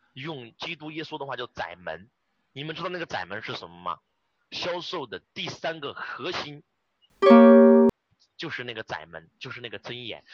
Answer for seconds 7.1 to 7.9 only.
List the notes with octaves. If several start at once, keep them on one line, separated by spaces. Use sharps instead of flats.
A#3 G4 C#5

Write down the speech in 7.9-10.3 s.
就是那个窄门，就是那个针眼。